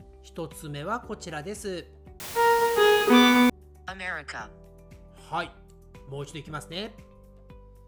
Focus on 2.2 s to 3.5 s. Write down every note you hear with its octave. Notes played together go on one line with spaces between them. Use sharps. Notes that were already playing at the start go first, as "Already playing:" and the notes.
A#4
G#4
B3 D6